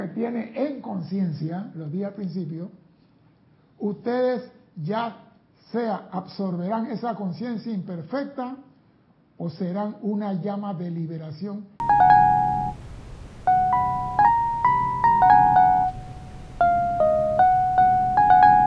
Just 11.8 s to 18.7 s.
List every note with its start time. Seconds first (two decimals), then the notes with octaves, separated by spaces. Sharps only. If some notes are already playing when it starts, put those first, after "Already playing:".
Already playing: A#5
11.89 G#5
12.00 F#5
12.10 G#5
13.47 F#5
13.73 B5
14.19 G#5
14.25 A#5
14.65 B5
15.04 A#5
15.22 F#5
15.30 G#5
15.56 F#5
16.61 F5
17.00 D#5
17.39 F#5
17.78 F#5
18.17 G#5
18.30 F#5
18.43 G#5